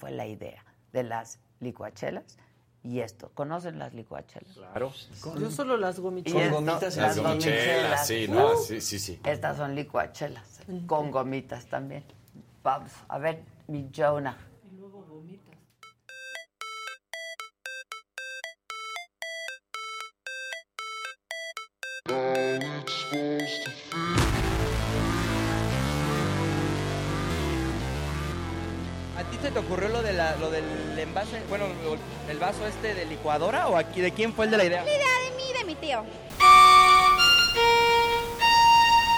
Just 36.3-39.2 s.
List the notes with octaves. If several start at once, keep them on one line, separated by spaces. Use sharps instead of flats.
F#4 D6
F6
A#4
A#5